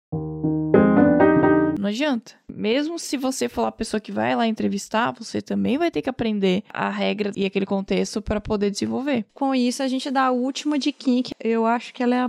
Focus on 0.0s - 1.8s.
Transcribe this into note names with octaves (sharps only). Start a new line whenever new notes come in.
D#2
D#3
F2 G#3 C4
B3 D4
F2
D#4 G4
D3
D#4 G4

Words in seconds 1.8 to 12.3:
não adianta. Mesmo se você for a pessoa que vai lá entrevistar, você também vai ter que aprender a regra e aquele contexto para poder desenvolver. Com isso, a gente dá a última diquinha que eu acho que ela é a